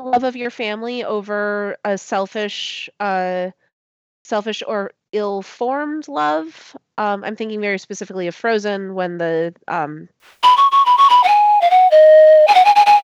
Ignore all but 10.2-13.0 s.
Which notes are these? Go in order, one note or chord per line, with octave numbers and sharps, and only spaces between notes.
B5
C#6
C#6
B5
C#6
B5
F#5
G#5
F5
F#5
D#5
G#5
F#5
G#5
G#5
G#5